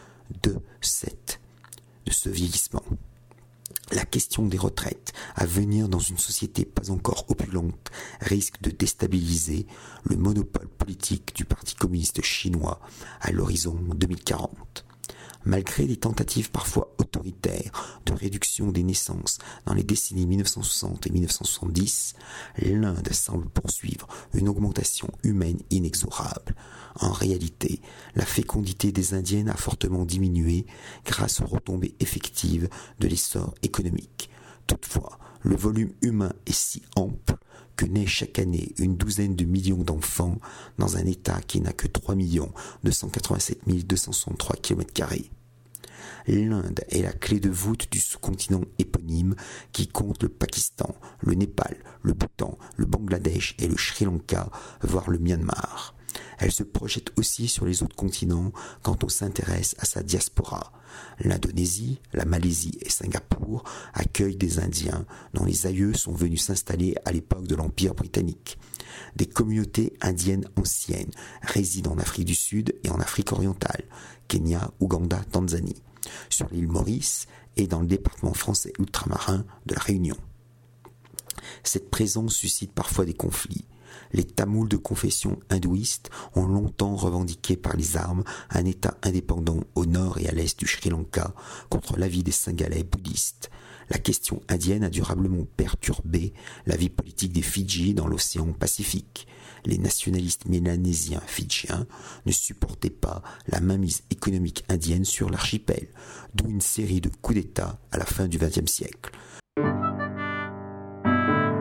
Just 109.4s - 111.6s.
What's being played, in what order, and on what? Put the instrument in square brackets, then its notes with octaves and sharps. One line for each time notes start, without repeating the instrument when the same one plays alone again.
[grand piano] D3
[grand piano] G2 B2 [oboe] D5
[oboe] E5
D5
D4
[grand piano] G2 B2 [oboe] E4
[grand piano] A2 D3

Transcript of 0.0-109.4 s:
de cette, de ce vieillissement la question des retraites à venir dans une société pas encore opulente risque de déstabiliser le monopole politique du Parti communiste chinois à l'horizon 2040 malgré des tentatives parfois de réduction des naissances dans les décennies 1960 et 1970, l'Inde semble poursuivre une augmentation humaine inexorable. En réalité, la fécondité des Indiennes a fortement diminué grâce aux retombées effectives de l'essor économique. Toutefois, le volume humain est si ample que naît chaque année une douzaine de millions d'enfants dans un État qui n'a que 3 287 263 km. L'Inde est la clé de voûte du sous-continent éponyme qui compte le Pakistan, le Népal, le Bhoutan, le Bangladesh et le Sri Lanka, voire le Myanmar. Elle se projette aussi sur les autres continents quand on s'intéresse à sa diaspora. L'Indonésie, la Malaisie et Singapour accueillent des Indiens dont les aïeux sont venus s'installer à l'époque de l'Empire britannique. Des communautés indiennes anciennes résident en Afrique du Sud et en Afrique orientale, Kenya, Ouganda, Tanzanie, sur l'île Maurice et dans le département français ultramarin de la Réunion. Cette présence suscite parfois des conflits. Les Tamouls de confession hindouiste ont longtemps revendiqué par les armes un État indépendant au nord et à l'est du Sri Lanka contre l'avis des Singalais bouddhistes. La question indienne a durablement perturbé la vie politique des Fidji dans l'océan Pacifique. Les nationalistes mélanésiens fidjiens ne supportaient pas la mainmise économique indienne sur l'archipel, d'où une série de coups d'État à la fin du XXe siècle.